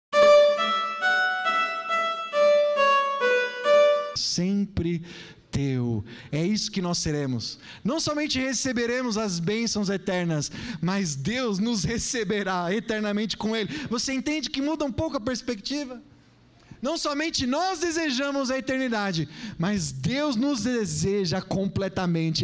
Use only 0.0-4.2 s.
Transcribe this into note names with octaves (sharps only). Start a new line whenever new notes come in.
D5
E5
F#5
E5
E5
D5
C#5
B4
D5